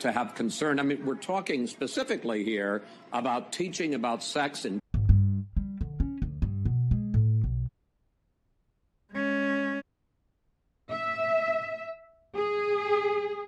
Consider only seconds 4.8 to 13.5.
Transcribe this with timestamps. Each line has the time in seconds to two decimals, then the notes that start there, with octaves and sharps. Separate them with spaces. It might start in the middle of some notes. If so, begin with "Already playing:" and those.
4.94 G#1
5.09 G2
5.57 G3
5.81 D3
6.00 C#4
6.22 D2
6.42 G2
6.65 B2
6.91 G#3
7.14 A2
7.44 B1
9.12 G#3 C#4
10.90 E5
12.36 G#4